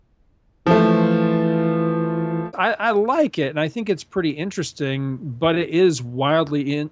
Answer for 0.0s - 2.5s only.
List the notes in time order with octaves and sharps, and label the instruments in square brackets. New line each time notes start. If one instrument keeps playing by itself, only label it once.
[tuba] E3 [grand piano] F3 A3